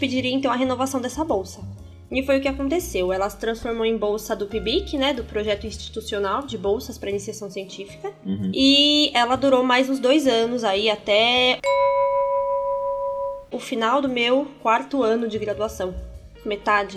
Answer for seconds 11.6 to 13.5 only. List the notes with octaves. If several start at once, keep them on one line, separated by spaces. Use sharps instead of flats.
C#5 B5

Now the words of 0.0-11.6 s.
pediria então a renovação dessa bolsa. E foi o que aconteceu. Ela se transformou em bolsa do PIBIC, né, do projeto institucional de bolsas para iniciação científica. Uhum. E ela durou mais uns dois anos aí, até